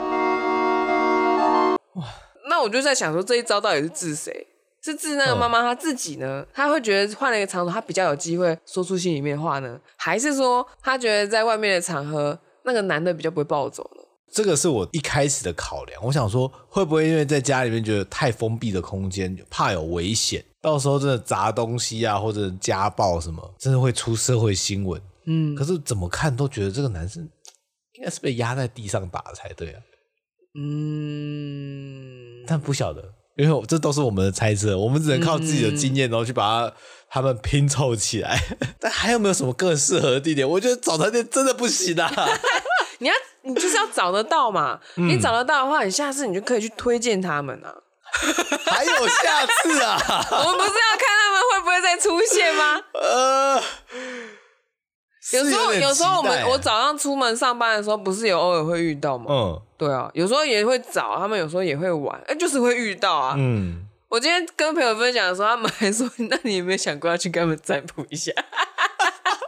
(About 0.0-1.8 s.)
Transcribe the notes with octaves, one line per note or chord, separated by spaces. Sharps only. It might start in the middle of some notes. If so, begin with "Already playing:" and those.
Already playing: A#3 D#4 F#4
F5
A#3 D#4 F#4
A#3 D#4 F#4
A#3 D#4 F#4 A5
C6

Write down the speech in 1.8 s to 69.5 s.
哇，那我就在想说，这一招到底是治谁？是治那个妈妈她自己呢？她会觉得换了一个场所，她比较有机会说出心里面的话呢？还是说她觉得在外面的场合，那个男的比较不会暴走呢？这个是我一开始的考量。我想说，会不会因为在家里面觉得太封闭的空间，怕有危险，到时候真的砸东西啊，或者家暴什么，真的会出社会新闻。嗯，可是怎么看都觉得这个男生应该是被压在地上打的才对啊。嗯，但不晓得。因为这都是我们的猜测，我们只能靠自己的经验，然后去把它他们拼凑起来。但还有没有什么更适合的地点？我觉得早餐店真的不行啊！你要你就是要找得到嘛，嗯、你找得到的话，你下次你就可以去推荐他们啊。还有下次啊？我们不是要看他们会不会再出现吗？呃。有时候，有时候我们我早上出门上班的时候，不是有偶尔会遇到吗？嗯，对啊，有时候也会早，他们有时候也会晚，哎，就是会遇到啊。嗯，我今天跟朋友分享的时候，他们还说：“那你有没有想过要去跟他们占卜一下？”